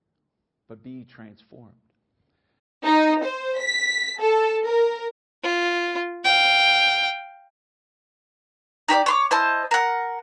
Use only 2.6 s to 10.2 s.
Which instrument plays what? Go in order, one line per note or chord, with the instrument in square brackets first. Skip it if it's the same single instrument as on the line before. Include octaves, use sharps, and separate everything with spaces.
[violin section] D#4
C5
B6
A4
A#4
[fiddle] F4
F5 G5
[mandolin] D#4 G4 C5 D5
C#5 C6 D6
E4 C5 D#5 A5
A#4 F#5